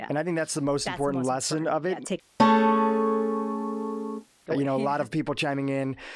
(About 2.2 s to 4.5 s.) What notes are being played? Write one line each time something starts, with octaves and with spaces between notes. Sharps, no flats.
A3 C#4 G#4 A4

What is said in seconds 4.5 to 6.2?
takeaway. you know, a lot of people chiming in,